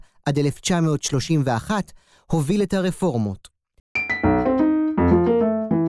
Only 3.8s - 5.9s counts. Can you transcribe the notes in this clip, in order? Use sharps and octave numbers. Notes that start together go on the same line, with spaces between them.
D7
B6
B1
C4
D#4
F2
F3
A#3
A3
E3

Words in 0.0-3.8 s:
עד 1931, הוביל את הרפורמות.